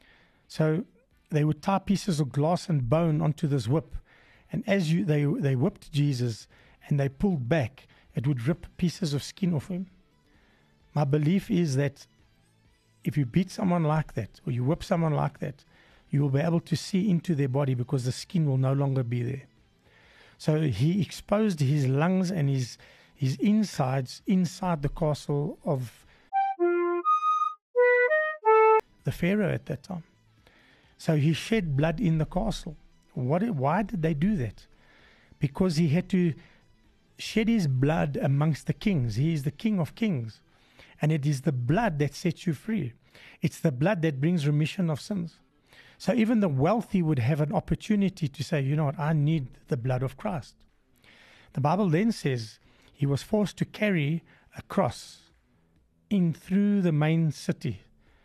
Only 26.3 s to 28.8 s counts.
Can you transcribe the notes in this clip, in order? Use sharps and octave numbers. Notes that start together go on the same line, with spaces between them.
G5
F4
D#6
B4
D#5
A4